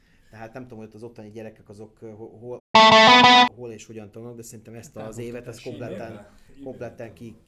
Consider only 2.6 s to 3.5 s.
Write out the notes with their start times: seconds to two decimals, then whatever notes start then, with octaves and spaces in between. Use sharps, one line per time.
2.75 A3
2.92 A3
3.07 B3
3.24 B3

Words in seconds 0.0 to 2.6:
Tehát nem tudom, hogy az ottani gyerekek azok hol,